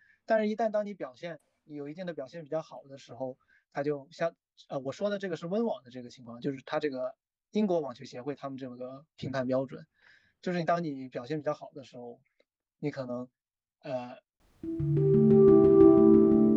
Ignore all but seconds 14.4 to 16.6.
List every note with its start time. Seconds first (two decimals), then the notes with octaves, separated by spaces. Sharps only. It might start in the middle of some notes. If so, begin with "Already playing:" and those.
14.64 E4
14.80 D3
14.97 G4
15.14 A3
15.30 G4
15.48 E4
15.64 G4
15.80 E4
15.97 A3
16.14 D4
16.31 A3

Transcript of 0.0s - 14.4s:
但是，一旦当你表现有一定的表现比较好的时候，他就像呃我说的这个是温网的这个情况，就是他这个英国网球协会他们这么个评判标准，就是你当你表现比较好的时候，你可能呃